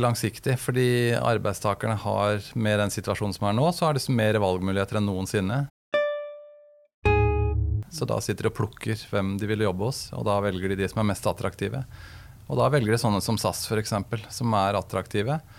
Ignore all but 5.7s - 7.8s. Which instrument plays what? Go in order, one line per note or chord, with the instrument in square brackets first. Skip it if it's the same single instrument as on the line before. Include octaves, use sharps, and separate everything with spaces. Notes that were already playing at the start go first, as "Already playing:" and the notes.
[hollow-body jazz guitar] D5
[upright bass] A1 G#2 [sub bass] D2 [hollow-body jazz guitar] G#4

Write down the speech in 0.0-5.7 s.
langsiktig, fordi arbeidstakerne har med den situasjonen som er nå, så har de mer valgmuligheter enn noensinne.